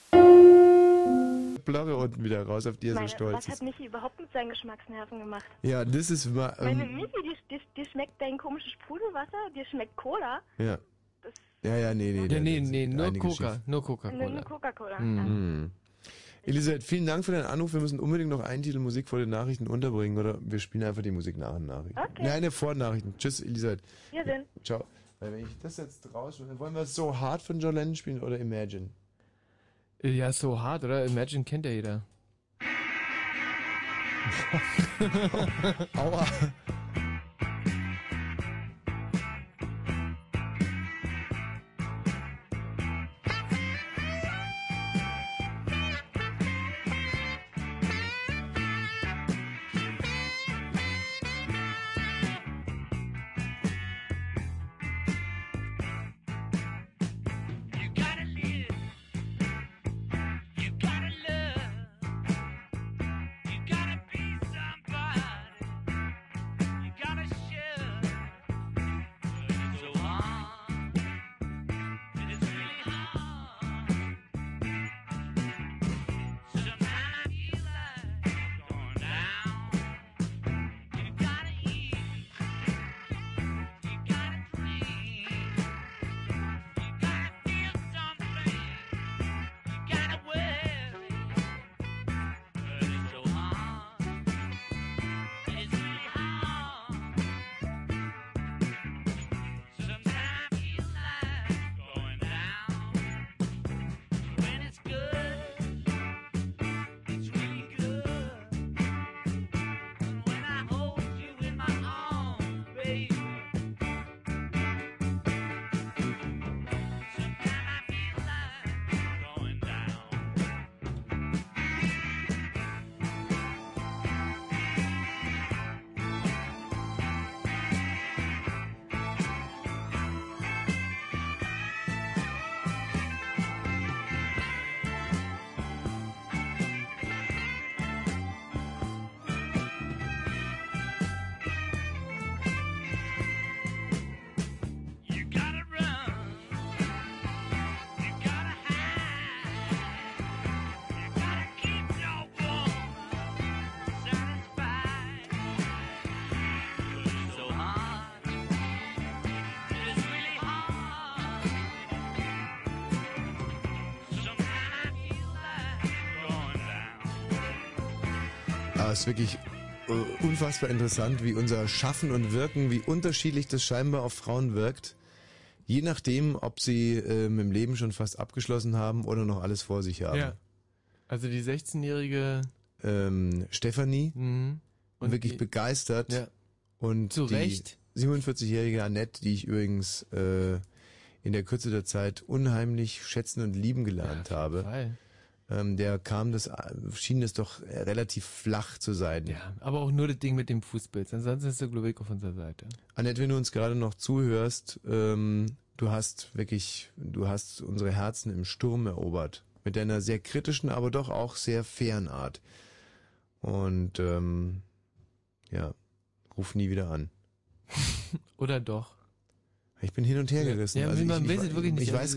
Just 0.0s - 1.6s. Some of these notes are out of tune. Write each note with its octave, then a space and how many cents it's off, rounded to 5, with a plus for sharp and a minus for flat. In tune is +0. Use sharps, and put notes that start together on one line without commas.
F4 +25
C4 -40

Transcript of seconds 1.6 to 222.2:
Plörre unten wieder raus, auf die er so Meine, stolz was hat ist. Michi überhaupt mit seinen Geschmacksnerven gemacht? Ja, das ist immer, Meine ähm, Michi, dir, dir, schmeckt dein komisches Sprudelwasser, dir schmeckt Cola, ja. Ja, ja, nee, nee. Ja, nee, nee, ist nur Coca, nur nur Coca-Cola. Coca-Cola. Mhm. Elisabeth, vielen Dank für deinen Anruf. Wir müssen unbedingt noch einen Titel Musik vor den Nachrichten unterbringen oder wir spielen einfach die Musik nach den Nachrichten. Okay. Nein, eine vor den Nachrichten. Tschüss, Elisabeth. Wir sind. Ciao. Weil wenn ich das jetzt raus, wollen wir so hart von John Lennon spielen oder Imagine? Ja, so hart, oder? Imagine kennt ja jeder. Aua. Ist wirklich äh, unfassbar interessant, wie unser Schaffen und Wirken, wie unterschiedlich das scheinbar auf Frauen wirkt. Je nachdem, ob sie ähm, im Leben schon fast abgeschlossen haben oder noch alles vor sich haben. Ja. Also die 16-jährige ähm, Stefanie Mhm. und wirklich begeistert. Ja. Und Zu die Recht. 47-jährige Annette, die ich übrigens äh, in der Kürze der Zeit unheimlich schätzen und lieben gelernt habe. Fall. Ähm, der kam das, schien es doch relativ flach zu sein. Ja, aber auch nur das Ding mit dem Fußbild. Ansonsten ist der ich auf unserer Seite. Annette, wenn du uns gerade noch zuhörst, ähm, du hast wirklich, du hast unsere Herzen im Sturm erobert. Mit deiner sehr kritischen, aber doch auch sehr fairen Art. Und ähm, ja, ruf nie wieder an. Oder doch? Ich bin hin und her gerissen. Ja, also man ich, weiß ich, wirklich nicht. Ich Also weiß